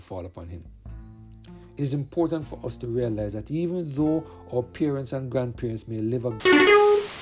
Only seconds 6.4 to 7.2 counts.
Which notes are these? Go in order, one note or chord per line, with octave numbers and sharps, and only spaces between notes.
F#4
D4
F#4
G#4